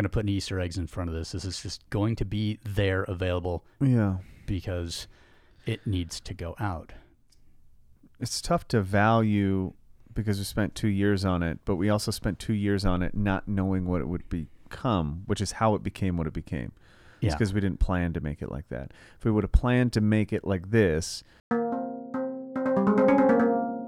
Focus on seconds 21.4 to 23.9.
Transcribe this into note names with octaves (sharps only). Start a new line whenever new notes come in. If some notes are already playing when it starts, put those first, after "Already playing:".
A#3
C4
C4
C4
C4
G3
G#3
C4
C#4
C4
A#3
A#3